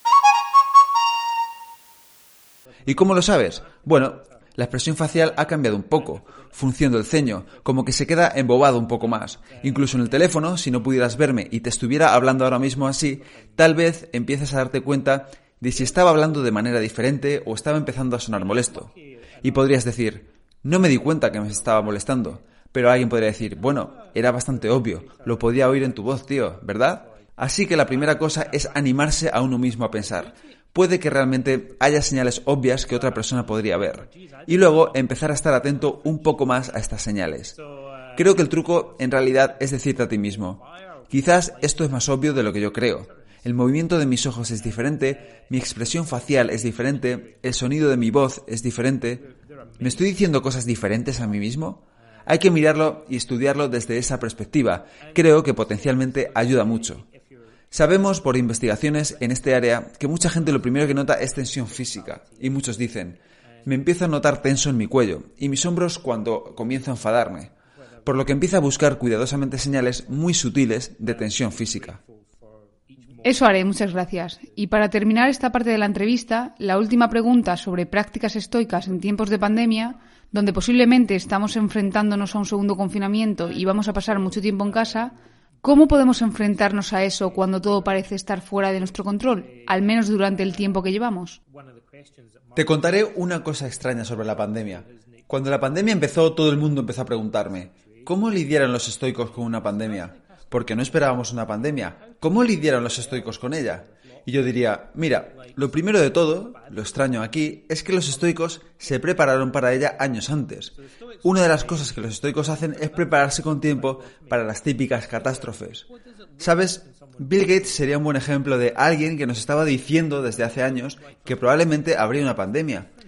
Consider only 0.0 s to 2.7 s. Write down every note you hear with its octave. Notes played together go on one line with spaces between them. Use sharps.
A#5
C#6
G#5
A#5
C#6
C#6
A#5